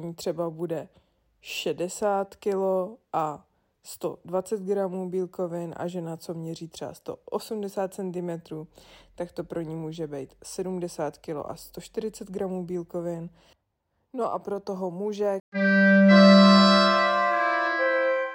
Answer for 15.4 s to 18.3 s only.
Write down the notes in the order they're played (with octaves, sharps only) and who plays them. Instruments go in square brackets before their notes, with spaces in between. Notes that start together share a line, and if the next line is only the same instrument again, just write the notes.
[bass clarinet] G3 [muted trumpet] G4
[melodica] F4 C5 D5 [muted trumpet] E5
[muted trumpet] E4
[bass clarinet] C5 [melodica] G5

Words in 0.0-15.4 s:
ní třeba bude 60 kg a 120 gramů bílkovin a žena, co měří třeba 180 cm, tak to pro ní může být 70 kg a 140 gramů bílkovin. No a pro toho muže,